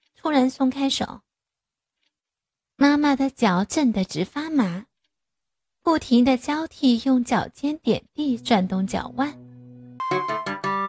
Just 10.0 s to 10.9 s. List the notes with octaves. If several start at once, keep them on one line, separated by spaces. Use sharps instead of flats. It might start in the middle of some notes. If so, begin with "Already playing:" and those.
Already playing: C6
F#3 F#4
A2 A3
G2 G3
G3 D6